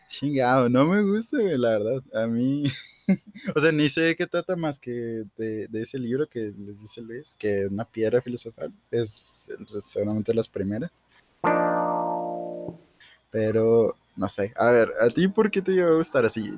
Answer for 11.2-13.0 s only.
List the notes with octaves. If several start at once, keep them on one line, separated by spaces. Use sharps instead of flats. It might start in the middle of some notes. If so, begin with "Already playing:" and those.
F3 A#3 D4 D#4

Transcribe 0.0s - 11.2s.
Chingado, no me gusta, güey, la verdad. A mí, o sea, ni sé de qué trata más que de, de ese libro que les dice Luis, que una piedra filosofal es seguramente las primeras,